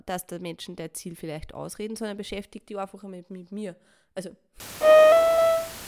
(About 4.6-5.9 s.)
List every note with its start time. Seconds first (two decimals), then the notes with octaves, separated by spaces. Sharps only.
4.83 D#5
5.12 E5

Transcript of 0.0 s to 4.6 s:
dass der Menschen der Ziel vielleicht ausreden, sondern beschäftigt die einfach mit, mit mir, also